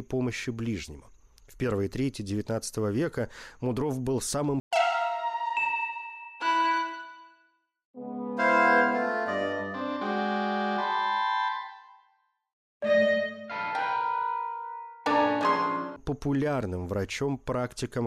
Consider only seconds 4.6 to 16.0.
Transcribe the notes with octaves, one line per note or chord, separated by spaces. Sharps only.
E5 F5 A#5
E7
E4 F#6
C#3 G#3 B3
E4 C5 F5
A3 F4
G2 D5 D#5
C4 D4
G#3 F#4 D5 G5
G5 A5 B5 C6
A3 D5 D#5
A4 B4 F5
A#4 B4 G5
A#2 C#4 D4 A4 G#5 A#5
F3 A3 C#4 D4 G#4 C6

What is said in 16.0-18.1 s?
популярным врачом-практиком